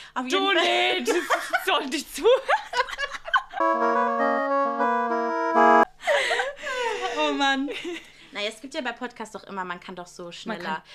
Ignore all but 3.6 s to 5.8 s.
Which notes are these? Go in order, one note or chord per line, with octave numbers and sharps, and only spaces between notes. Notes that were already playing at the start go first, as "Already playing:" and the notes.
Already playing: E4 C#5
A#3
A#4
B4
C#5
C#4 D#5
C#5
A#3
B4
E4 A#4
A#3 G#4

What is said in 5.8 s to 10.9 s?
oh Mann. Naja, es gibt ja bei Podcasts doch immer, man kann doch so schneller.